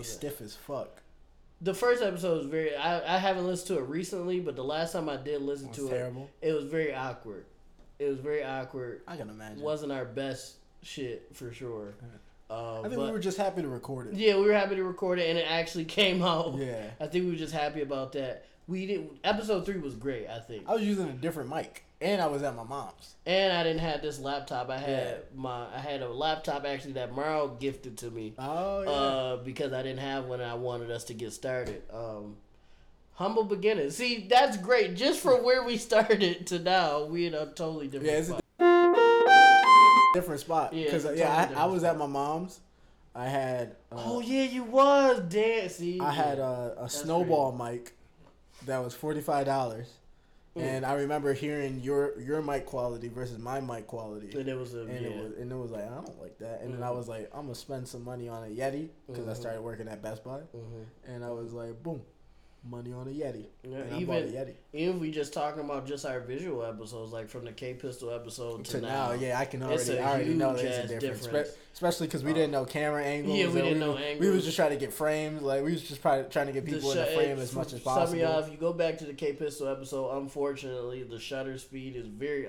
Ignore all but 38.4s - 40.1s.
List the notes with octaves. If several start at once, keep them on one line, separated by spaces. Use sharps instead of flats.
F4
A#4
G5
C6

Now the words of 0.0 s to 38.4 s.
stiff as fuck. The first episode was very. I, I haven't listened to it recently, but the last time I did listen It to was it, it was very awkward. It was very awkward. I can imagine. Wasn't our best shit for sure. Uh, I think but, we were just happy to record it. yeah, we were happy to record it, and it actually came out. Yeah. I think we were just happy about that. We did. Episode three was great. I think. I was using a different mic, and I was at my mom's. And I didn't have this laptop. I had Yeah. my I had a laptop actually that Merle gifted to me. Oh yeah. Uh, because I didn't have one and I wanted us to get started. Um humble beginnings. See, that's great. Just from where we started to now, we in a totally different yeah, it's spot.